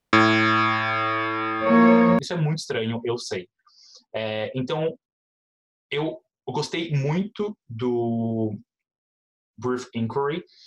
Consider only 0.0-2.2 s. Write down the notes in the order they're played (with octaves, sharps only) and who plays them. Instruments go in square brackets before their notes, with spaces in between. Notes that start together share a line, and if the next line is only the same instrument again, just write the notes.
[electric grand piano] A2
[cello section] F3 A#3 C#5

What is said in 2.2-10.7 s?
Isso é muito estranho, eu sei. É, então, eu gostei muito do Brief Inquiry